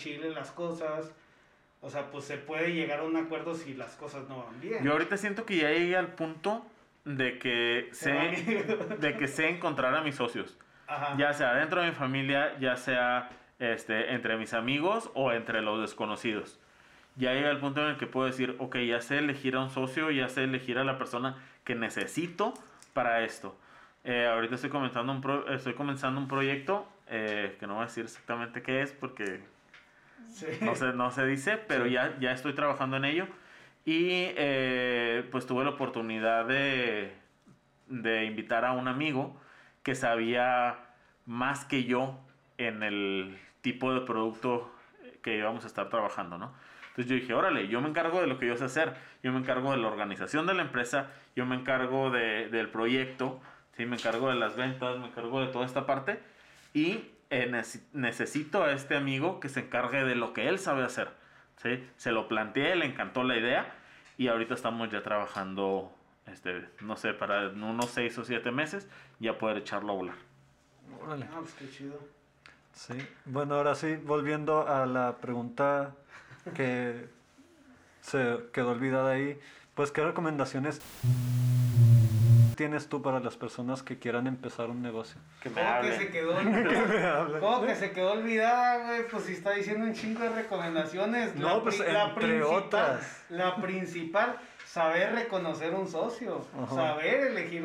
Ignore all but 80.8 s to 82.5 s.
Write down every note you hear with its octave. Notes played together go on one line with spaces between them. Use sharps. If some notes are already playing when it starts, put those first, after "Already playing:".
B2
A#2
A2
A#2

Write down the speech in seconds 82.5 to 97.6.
tienes tú para las personas que quieran empezar un negocio? Que me ¿Cómo que se quedó olvidada? ¿Cómo que se quedó olvidada, güey? Pues si está diciendo un chingo de recomendaciones. No, pues, entre otras. La principal, saber reconocer un socio. Ajá. Saber elegir